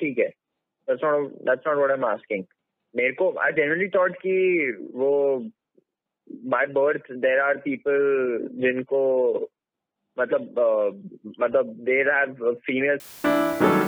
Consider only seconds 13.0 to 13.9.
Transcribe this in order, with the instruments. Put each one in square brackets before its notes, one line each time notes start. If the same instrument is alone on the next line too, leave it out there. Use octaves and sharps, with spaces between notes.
[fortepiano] E3 D4 E4
D#3 F#3 G3 C#4 A4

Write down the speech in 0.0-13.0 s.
ठीक है. That's not that's not what I am asking मेरे को I generally thought कि वो by birth there are people जिनको मतलब uh, मतलब they have female